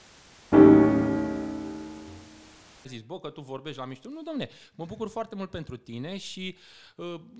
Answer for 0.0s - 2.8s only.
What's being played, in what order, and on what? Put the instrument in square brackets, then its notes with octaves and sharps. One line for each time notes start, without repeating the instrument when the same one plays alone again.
[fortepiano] A1 D#2 D#3 C#4 G4